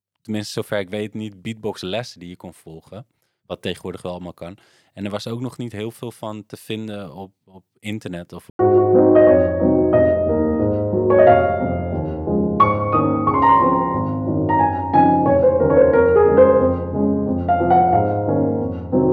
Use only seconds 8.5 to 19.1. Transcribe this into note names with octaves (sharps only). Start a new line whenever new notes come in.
G#2 F#4
F#4
F#3 C4 D#4
D#5
F2 C#5
C3 F#3 C4 D#4
F1 D#5
D#2 D#3 A#3
G#2
F#3 A#3
C#5
D#5
F1 F5
F2 C3
D#2
C#3 F3 G#3
G#2 C#6
D#3 A#3 C#4 D#6
C#2 C#6
C6
A#5
C6
C#3 F3 C4
G#1
F#2 D#3
A#5
F#2 G#5
C#3 F3 C4 D#4 G#5
F1 C#5
C5
D#2 C#3 A#4
C#5
C5
F2 A#4
G#4
C#3 G#3 C#4
C5
F2
C#3 G#3 C#4
F2
F5
C3 F3
F#5
G#2 F5
D#3 A#3 C#4
F2
C3 D#3 F#3 C4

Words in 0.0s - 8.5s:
tenminste zover ik weet, niet beatbox lessen die je kon volgen. Wat tegenwoordig wel allemaal kan. En er was ook nog niet heel veel van te vinden op, op internet of